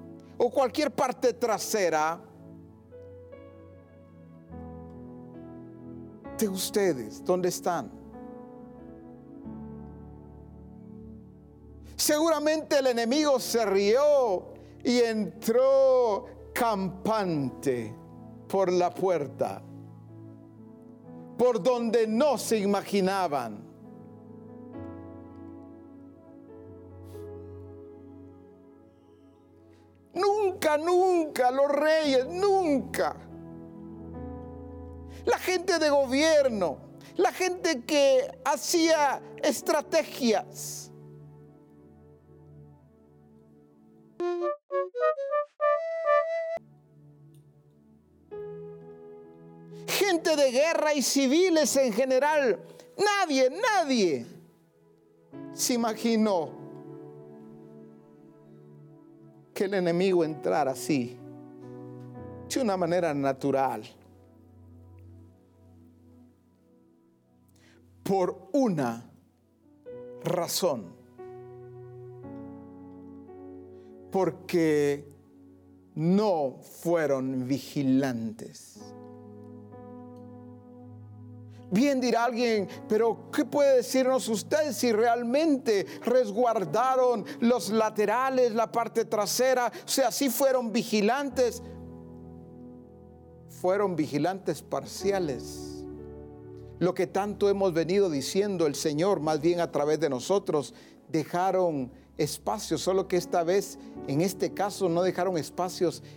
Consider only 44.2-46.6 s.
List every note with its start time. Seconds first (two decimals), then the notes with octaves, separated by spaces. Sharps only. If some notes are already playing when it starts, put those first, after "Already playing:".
Already playing: F4
44.42 D5
44.72 F#4 C#5
44.94 B4
45.01 D#5
45.16 C#5
45.31 D5
45.61 D5 E5
46.06 D5